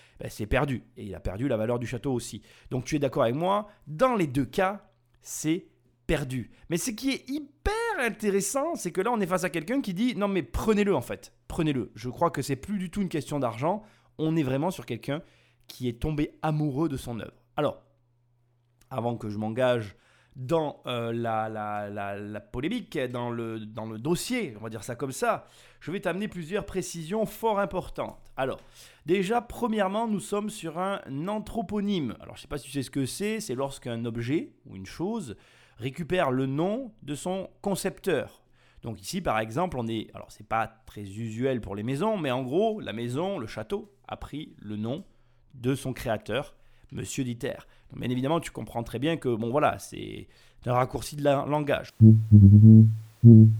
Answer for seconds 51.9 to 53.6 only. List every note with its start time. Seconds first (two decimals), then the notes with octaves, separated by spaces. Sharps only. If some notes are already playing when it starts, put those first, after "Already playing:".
52.00 A2
52.31 G#2
52.41 G2
52.51 G#2
52.62 A2
53.23 A#2
53.33 A2